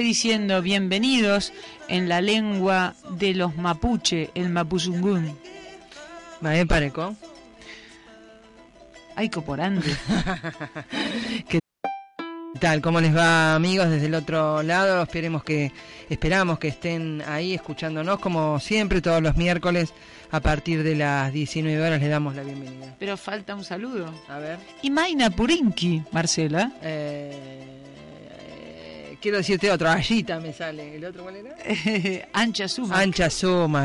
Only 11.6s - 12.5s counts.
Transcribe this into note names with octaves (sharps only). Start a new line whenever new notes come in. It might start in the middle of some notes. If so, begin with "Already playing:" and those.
G5
E4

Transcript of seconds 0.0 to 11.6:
diciendo bienvenidos en la lengua de los mapuche, el mapuzungún. Mae pareco. Ay, coporante. ¿Qué